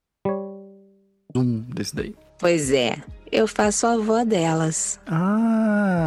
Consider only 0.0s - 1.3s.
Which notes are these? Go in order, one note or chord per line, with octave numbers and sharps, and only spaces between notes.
G3 C#5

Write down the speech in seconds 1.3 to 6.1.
um desse daí. Pois é, eu faço a avó delas. Ah,